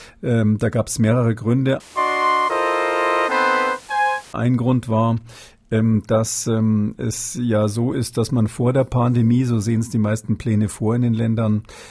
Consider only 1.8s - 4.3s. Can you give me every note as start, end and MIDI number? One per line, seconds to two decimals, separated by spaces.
1.97 2.47 62
1.97 2.47 66
1.97 2.47 74
1.97 2.47 75
1.97 2.47 84
2.49 3.28 64
2.49 3.28 65
2.49 3.28 69
2.49 3.28 70
2.49 3.28 72
2.49 3.28 75
3.29 3.72 59
3.29 3.72 60
3.29 3.72 63
3.29 3.72 69
3.29 3.72 71
3.29 3.72 72
3.90 4.15 72
3.90 4.15 80